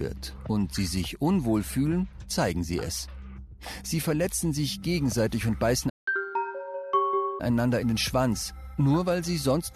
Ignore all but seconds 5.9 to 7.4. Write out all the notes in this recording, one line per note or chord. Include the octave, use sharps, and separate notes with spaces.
G6
G4 F6
G4 A#5
C#5
C#5
G4 C#6
G4